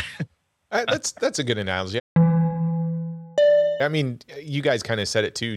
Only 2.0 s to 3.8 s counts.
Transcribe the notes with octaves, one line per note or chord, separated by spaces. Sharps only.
E3
D5